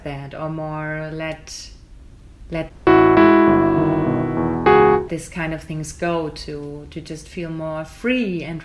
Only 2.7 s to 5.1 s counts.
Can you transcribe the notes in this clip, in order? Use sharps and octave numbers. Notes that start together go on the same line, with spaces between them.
A1 E4 F#4
G#3 E4 F#4
G1
D#3
B2
E2
C#2 F#4 G#4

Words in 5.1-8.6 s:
this kind of things go to to just feel more free and